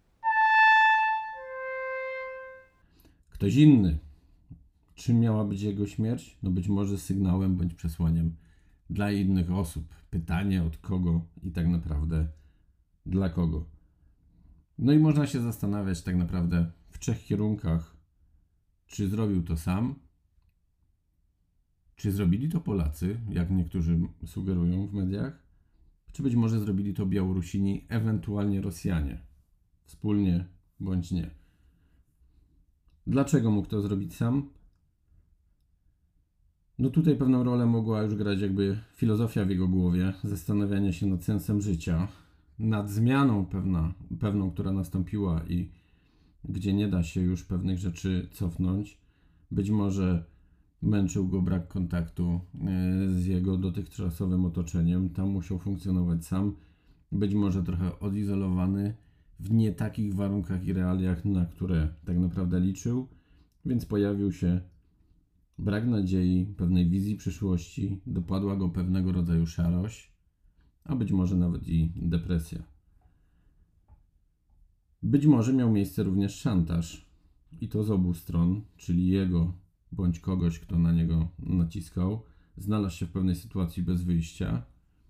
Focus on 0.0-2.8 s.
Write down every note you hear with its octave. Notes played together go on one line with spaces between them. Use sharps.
A5
C5